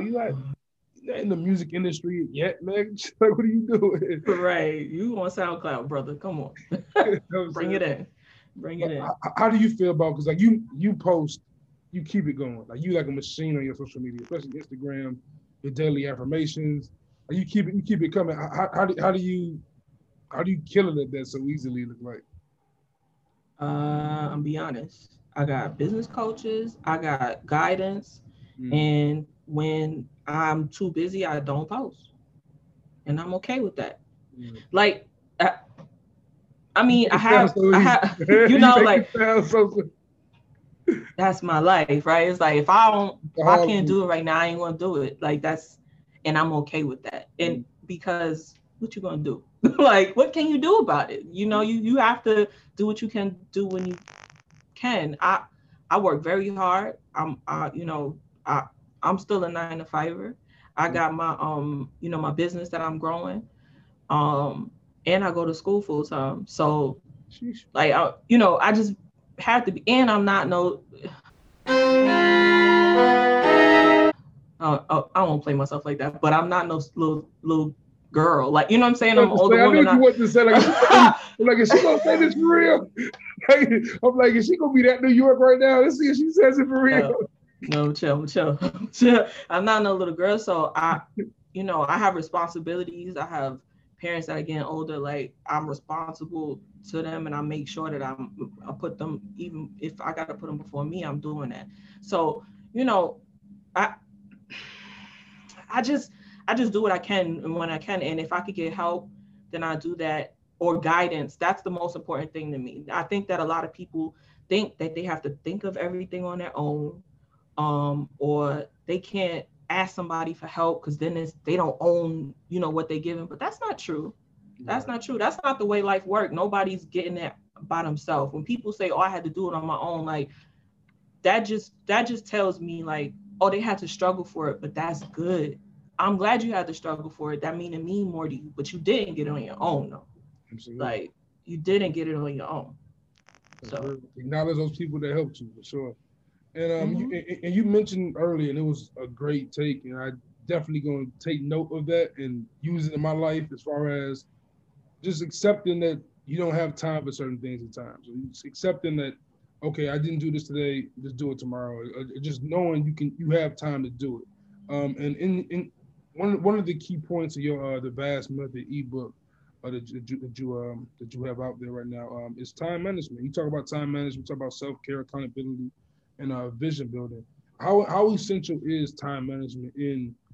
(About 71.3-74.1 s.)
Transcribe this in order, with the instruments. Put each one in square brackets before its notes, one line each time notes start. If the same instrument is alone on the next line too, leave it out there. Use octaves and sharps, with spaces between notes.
[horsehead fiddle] C4 [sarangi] C5
[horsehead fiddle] G#3 B5 [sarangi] F4
[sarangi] B3 [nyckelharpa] B4
[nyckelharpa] D#4 [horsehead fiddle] G#4 E5 [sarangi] A#5